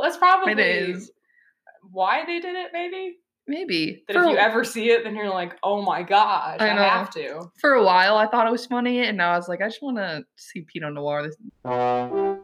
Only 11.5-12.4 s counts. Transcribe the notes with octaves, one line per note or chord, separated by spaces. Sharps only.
B2
G3 E4 G4